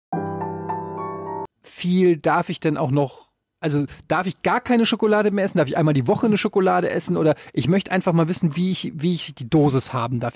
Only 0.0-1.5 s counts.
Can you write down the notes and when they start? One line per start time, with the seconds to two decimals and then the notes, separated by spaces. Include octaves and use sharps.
0.12 G2 E3 G5
0.41 A5
0.69 A5
0.97 C#6
1.26 A#5